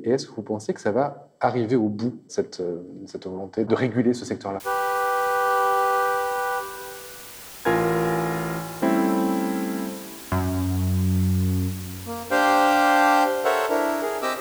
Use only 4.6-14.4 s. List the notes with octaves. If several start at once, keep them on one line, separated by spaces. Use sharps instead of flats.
G4 B4
A1 F4 A#4 G#5 G#6
G3 A3 C4 C#4 E4
F#2
A#3
D4 G4 C5 F5 G5
A4 A#4 C5 C#5 E5 F#5
D4 E4 A#4
G#4 A#4
C4 G4 D#5 D6 E6